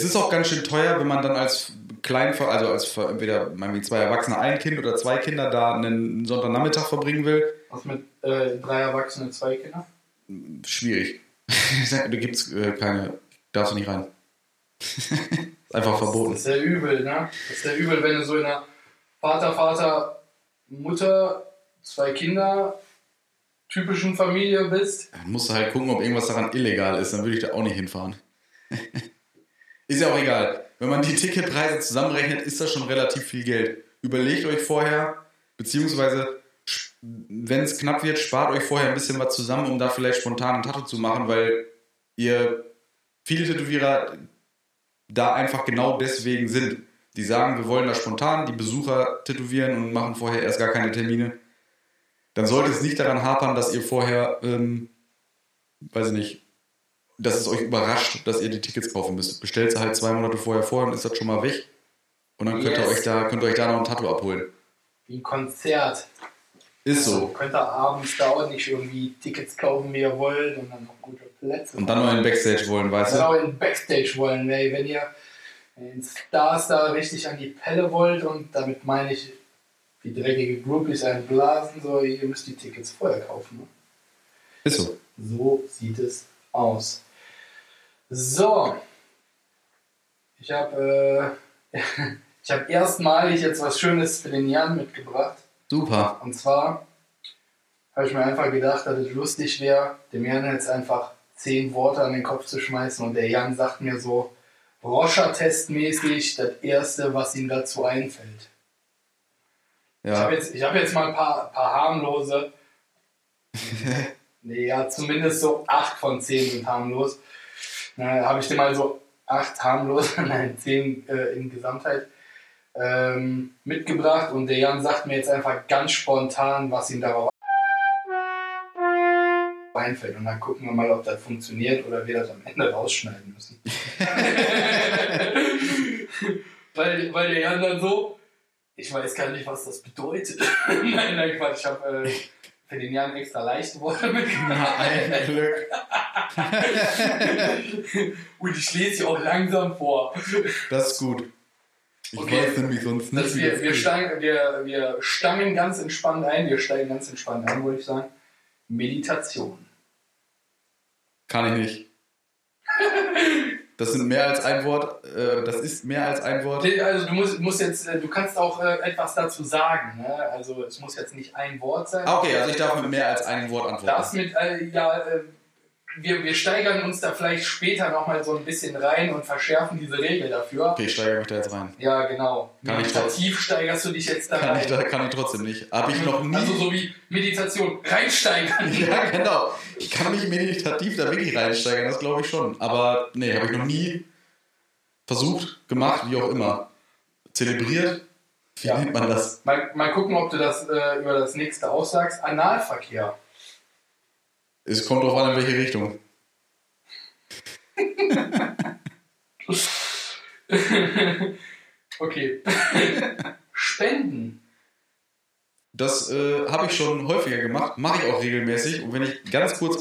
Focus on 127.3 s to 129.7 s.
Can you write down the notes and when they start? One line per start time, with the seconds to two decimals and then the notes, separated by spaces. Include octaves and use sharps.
127.45 G5
128.07 F#4
128.78 F4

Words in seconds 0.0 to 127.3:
ist auch ganz schön teuer, wenn man dann als Kleinver also als entweder meinetwegen zwei Erwachsene, ein Kind oder zwei Kinder da einen Sonntagnachmittag verbringen will. Was mit äh, drei Erwachsenen, zwei Kinder? Schwierig. da gibt's äh, keine, darfst du nicht rein. Einfach verboten. Das ist ja übel, ne? Das ist ja übel, wenn du so in einer Vater, Vater, Mutter, zwei Kinder, typischen Familie bist. Dann musst du halt gucken, ob irgendwas daran illegal ist, dann würde ich da auch nicht hinfahren. ist ja auch egal. Wenn man die Ticketpreise zusammenrechnet, ist das schon relativ viel Geld. Überlegt euch vorher, beziehungsweise wenn es knapp wird, spart euch vorher ein bisschen was zusammen, um da vielleicht spontan ein Tattoo zu machen, weil ihr viele Tätowierer da einfach genau deswegen sind. Die sagen, wir wollen da spontan die Besucher tätowieren und machen vorher erst gar keine Termine. Dann sollte es nicht daran hapern, dass ihr vorher, ähm, weiß ich nicht, dass es euch überrascht, dass ihr die Tickets kaufen müsst. Bestellt sie halt zwei Monate vorher vor, dann ist das schon mal weg. Und dann könnt ihr Yes. euch da, könnt ihr euch da noch ein Tattoo abholen. Wie ein Konzert. Ist so. Könnt ihr abends da auch nicht irgendwie Tickets kaufen, wie ihr wollt und dann noch gute Plätze. Und dann noch in Backstage wollen, weißt du? auch in Backstage wollen, ey, wenn ihr den Stars da richtig an die Pelle wollt und damit meine ich, wie dreckige Groupies einen blasen, so, ihr müsst die Tickets vorher kaufen. Ne? Ist so. So sieht es aus. So. Ich habe äh, ich erstmalig jetzt was Schönes für den Jan mitgebracht. Super. Und zwar habe ich mir einfach gedacht, dass es lustig wäre, dem Jan jetzt einfach zehn Worte an den Kopf zu schmeißen und der Jan sagt mir so Roscher-Testmäßig das Erste, was ihm dazu einfällt. Ich Ja. habe jetzt, ich hab jetzt mal ein paar, paar harmlose. nee, ja, zumindest so acht von zehn sind harmlos. Habe ich dir mal so acht harmlose, nein, zehn äh, in Gesamtheit ähm, mitgebracht und der Jan sagt mir jetzt einfach ganz spontan, was ihm darauf